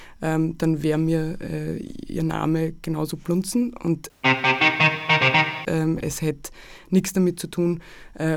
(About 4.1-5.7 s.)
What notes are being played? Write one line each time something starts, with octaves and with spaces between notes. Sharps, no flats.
C3
C3
D#3
D#3
D#3
C3
D#3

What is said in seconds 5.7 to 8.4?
ähm, es hätte nichts damit zu tun, äh,